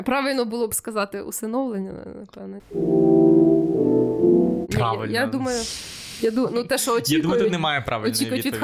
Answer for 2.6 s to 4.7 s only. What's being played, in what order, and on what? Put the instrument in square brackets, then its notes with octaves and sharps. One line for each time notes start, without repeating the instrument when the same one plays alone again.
[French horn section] D#3 F3 A#3 E4 G4
B2 D4 E4 A4
F#2 E3 A3 B3 F4